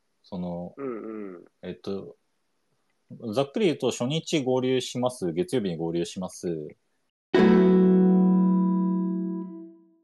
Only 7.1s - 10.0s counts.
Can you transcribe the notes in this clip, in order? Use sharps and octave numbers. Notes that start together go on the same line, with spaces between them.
F#3 A3 B3 E4 F#4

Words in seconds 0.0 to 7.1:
その、うんうん。えっと、ざっくり言うと、初日合流します。月曜日に合流します。